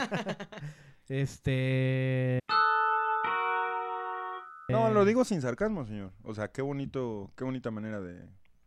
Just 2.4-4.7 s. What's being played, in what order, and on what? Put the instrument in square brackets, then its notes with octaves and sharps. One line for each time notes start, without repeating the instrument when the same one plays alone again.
[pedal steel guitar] A4 [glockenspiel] D#6 E6 F#6
[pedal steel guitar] F#4 A#4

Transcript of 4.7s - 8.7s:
No, lo digo sin sarcasmo, señor. O sea, qué bonito, qué bonita manera de...